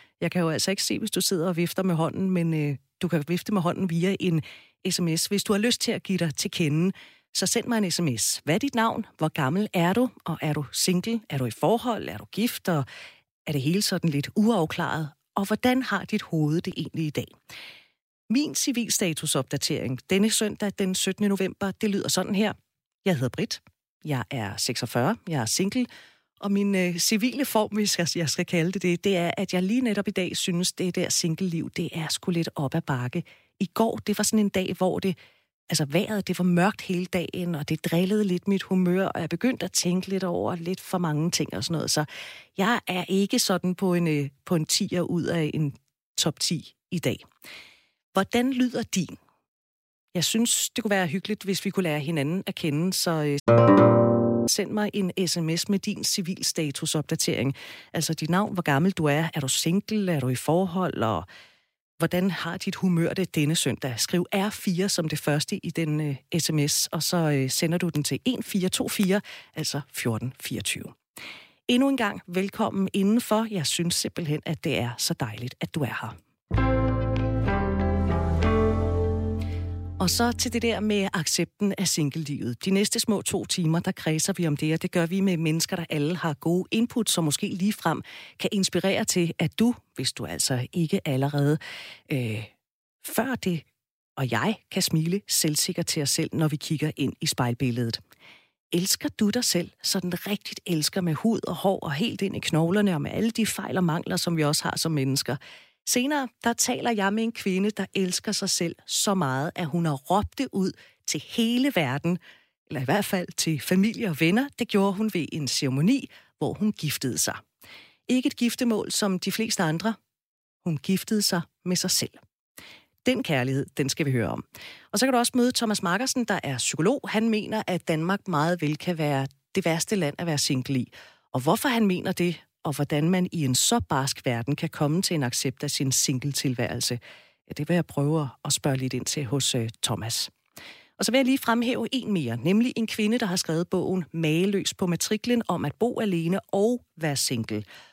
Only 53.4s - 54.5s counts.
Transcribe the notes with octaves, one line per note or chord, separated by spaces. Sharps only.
A#2
C4
G2
A#2